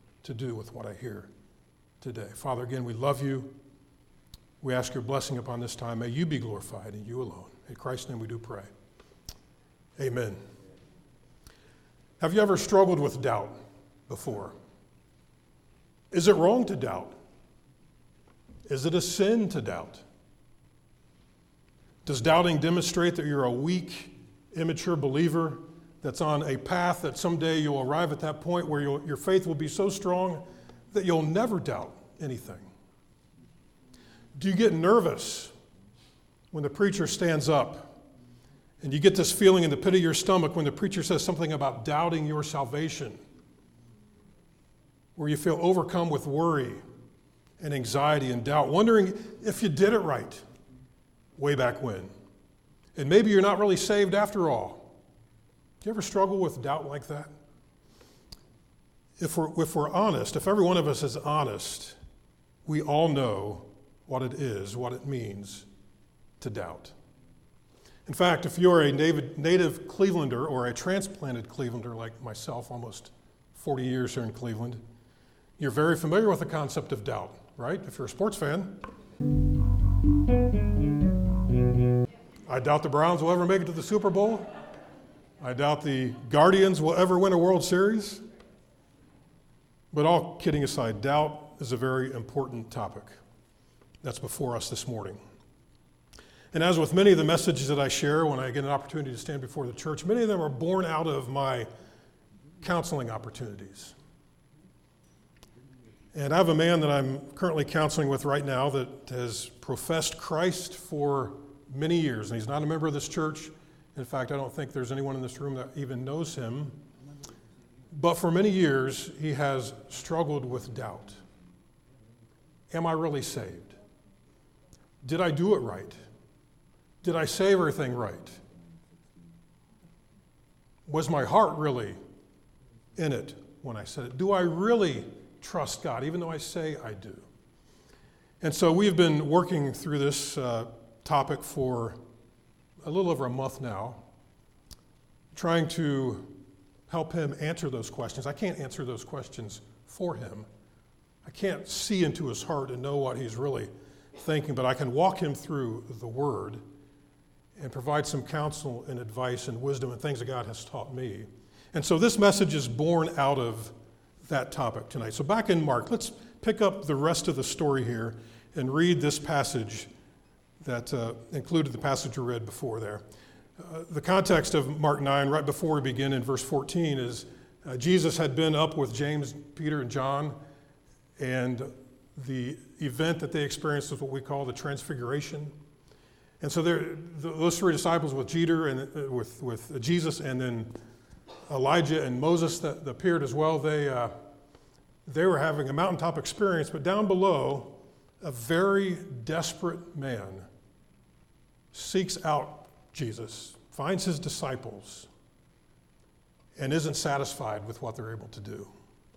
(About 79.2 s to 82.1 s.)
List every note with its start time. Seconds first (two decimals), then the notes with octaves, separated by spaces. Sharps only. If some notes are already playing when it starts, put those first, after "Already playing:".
Already playing: D3 B3
79.31 F1
79.55 F#1
79.79 F#1
80.03 F#1 D4
80.28 F#1 B3
80.52 F#1 G#3
80.77 D3
81.01 G#1 F#3
81.26 G#1
81.49 B2
81.74 B2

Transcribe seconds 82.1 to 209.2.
I doubt the Browns will ever make it to the Super Bowl. I doubt the Guardians will ever win a World Series. But all kidding aside, doubt is a very important topic that's before us this morning. And as with many of the messages that I share when I get an opportunity to stand before the church, many of them are born out of my counseling opportunities. And I have a man that I'm currently counseling with right now that has professed Christ for many years, and he's not a member of this church. In fact, I don't think there's anyone in this room that even knows him. But for many years, he has struggled with doubt. Am I really saved? Did I do it right? Did I say everything right? Was my heart really in it when I said it? Do I really trust God, even though I say I do? And so we've been working through this uh, topic for a little over a month now, trying to help him answer those questions. I can't answer those questions for him. I can't see into his heart and know what he's really thinking, but I can walk him through the Word and provide some counsel and advice and wisdom and things that God has taught me. And so this message is born out of that topic tonight. So back in Mark, let's pick up the rest of the story here and read this passage that uh, included the passage we read before there. Uh, the context of Mark 9, right before we begin in verse 14, is uh, Jesus had been up with James, Peter, and John, and the event that they experienced was what we call the Transfiguration. And so there, those three disciples with Jeter and uh, with, with Jesus and then Elijah and Moses that, appeared as well, they, uh, they were having a mountaintop experience, but down below, a very desperate man seeks out Jesus, finds his disciples, and isn't satisfied with what they're able to do.